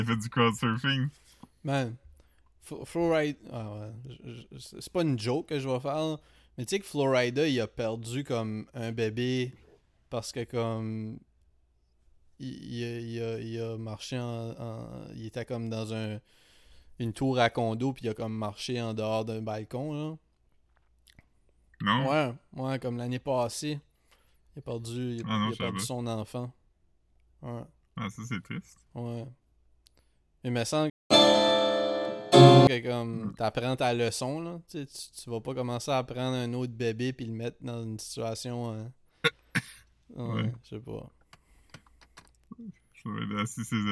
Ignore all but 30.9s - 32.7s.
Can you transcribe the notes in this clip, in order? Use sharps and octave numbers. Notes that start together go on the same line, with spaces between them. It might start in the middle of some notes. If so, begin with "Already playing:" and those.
G#2 D4 E4 D5 A5
C2 C#3 F4 C#5 F5 A5